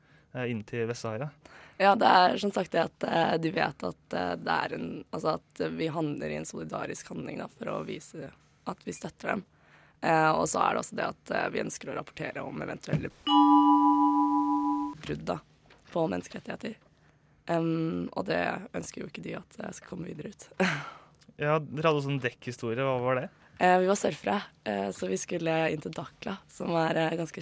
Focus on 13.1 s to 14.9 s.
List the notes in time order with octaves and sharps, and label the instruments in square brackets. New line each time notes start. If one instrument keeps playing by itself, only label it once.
[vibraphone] D4 G#5 B5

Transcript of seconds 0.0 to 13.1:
inn til Vest-Sahara? Ja, det er som sagt det at eh, de vet at eh, det er en Altså at vi handler i en solidarisk handling da, for å vise at vi støtter dem. Eh, og så er det også det at eh, vi ønsker å rapportere om eventuelle